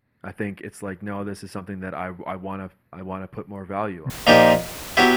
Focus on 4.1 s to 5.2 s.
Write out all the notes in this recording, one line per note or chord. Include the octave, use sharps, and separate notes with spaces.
A#2 F3 A#3 D#4 G4
F#3 B3 E4 G4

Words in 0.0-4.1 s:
I think it's like no, this is something that I I want to I want to put more value on.